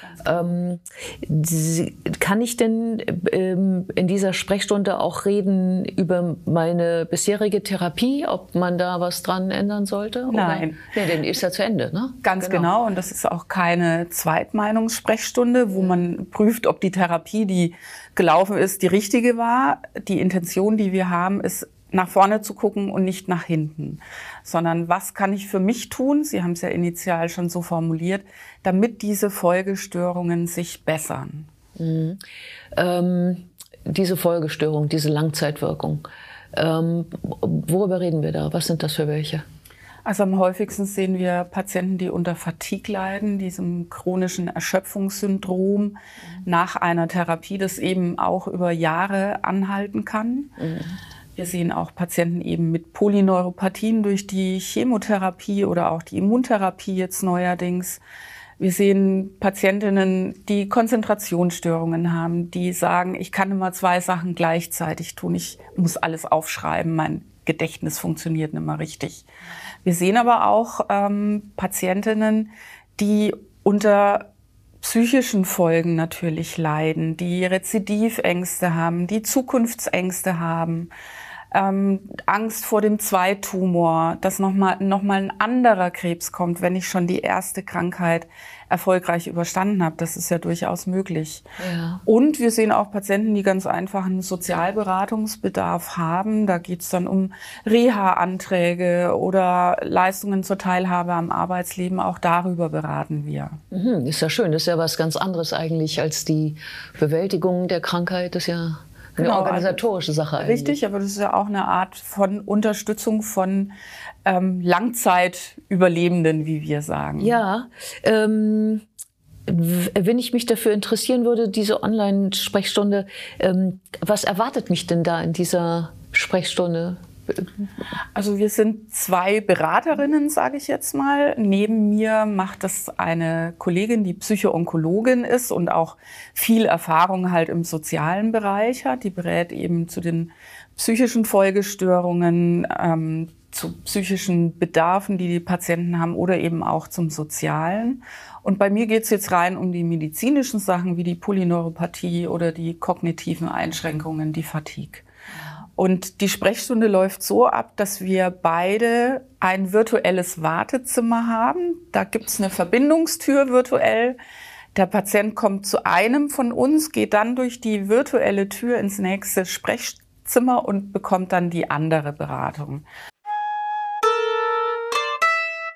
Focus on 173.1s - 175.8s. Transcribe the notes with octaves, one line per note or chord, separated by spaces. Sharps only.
G#5
A4 A#4
C5 D5
E5